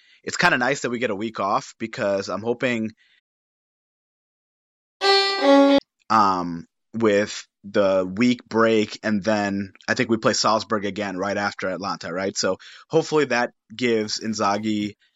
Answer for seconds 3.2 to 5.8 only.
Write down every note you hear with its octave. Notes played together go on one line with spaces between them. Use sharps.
G4
C#4